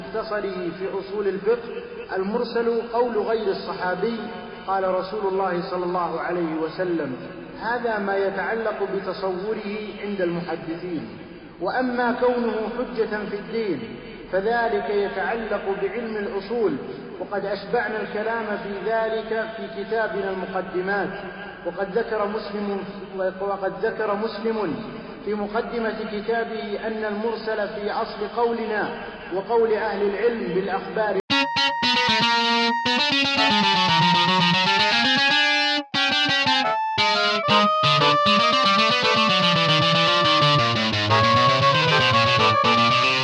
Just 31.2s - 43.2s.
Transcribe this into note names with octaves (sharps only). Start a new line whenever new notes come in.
C#4 A#5
C#4
B3
B3
A3
A#3
B3
D4
C#4
C#4
C#4 E5 F#5 A5
G#3
G3 A5
F#3
E3 A#5
F3
F3
F#3
F3 A#5
F#3
G3 A5
G#3
A#3 G#5
C4
C#4
D4
C#4 G5
D4
C#4
C4 A5
G#5
E5 F#5 A5
G#3 A5
F5
E5
D5
G#3 A#4 C5 D#5
D3
D3 A4 B4 D5
G#3
A#3 D#5
C4 D5
G3
A3
B3
A3 A4 B4 D5
A3
F#3
F3
E3
D#3
E3
E3
F3
D#3
D3
A#2
A2
G#2
A2 G#4 A#4 C#5
A#2
B2
C3
C#3 C#5
D#3 C5
B4
D#3 G4 A4 C5
B2
A#2 C#5
B2
A2 A4 B4 D5
C#5
A#2 A4 B4 D5
A#2
B2
C3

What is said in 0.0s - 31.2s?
مختصره في أصول الفقه المرسل قول غير الصحابي قال رسول الله صلى الله عليه وسلم هذا ما يتعلق بتصوره عند المحدثين وأما كونه حجة في الدين فذلك يتعلق بعلم الأصول وقد أشبعنا الكلام في ذلك في كتابنا المقدمات وقد ذكر مسلم وقد ذكر مسلم في مقدمة كتابه أن المرسل في أصل قولنا وقول أهل العلم بالأخبار